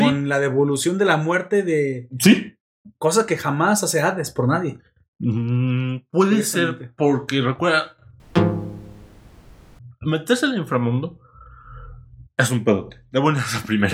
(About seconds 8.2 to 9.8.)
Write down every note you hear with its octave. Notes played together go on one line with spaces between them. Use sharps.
G#2 E3 F3